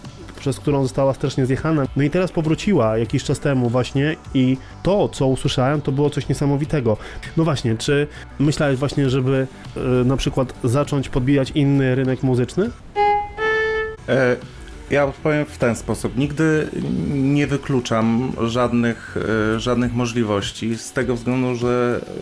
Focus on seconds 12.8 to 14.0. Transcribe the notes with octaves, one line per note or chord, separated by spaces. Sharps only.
G#4
A4